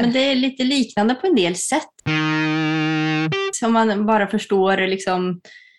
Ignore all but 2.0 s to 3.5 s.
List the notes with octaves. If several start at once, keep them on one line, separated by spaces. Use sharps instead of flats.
D#3
G4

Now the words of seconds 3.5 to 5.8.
Om man bara förstår liksom